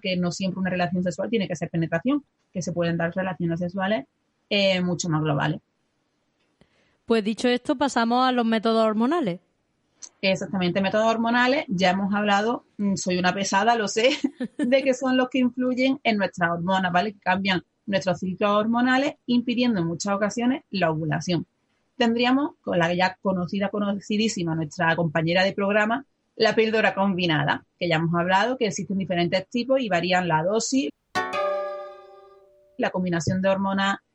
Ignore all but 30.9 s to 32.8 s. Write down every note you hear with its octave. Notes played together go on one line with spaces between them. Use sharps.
C4 F#4 A4 E5
G4 C#5 D5